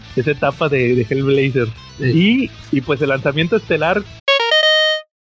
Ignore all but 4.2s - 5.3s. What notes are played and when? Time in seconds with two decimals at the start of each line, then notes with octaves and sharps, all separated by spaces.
4.28 C#5
4.40 A#4
4.51 D#5
4.63 D#5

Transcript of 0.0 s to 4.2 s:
esa etapa de, de Hellblazer. Y, y pues el lanzamiento estelar